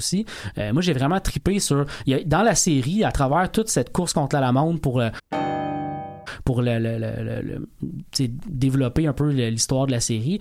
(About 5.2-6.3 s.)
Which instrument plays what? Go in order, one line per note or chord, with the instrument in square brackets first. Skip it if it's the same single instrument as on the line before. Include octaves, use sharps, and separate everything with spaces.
[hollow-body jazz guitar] D2 E3 D4 [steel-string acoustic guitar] G2 D#5 [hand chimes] G5